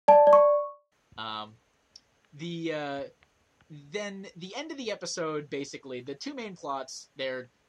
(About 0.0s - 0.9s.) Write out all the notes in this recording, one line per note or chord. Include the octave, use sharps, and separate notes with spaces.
D5 A5
D5
C#6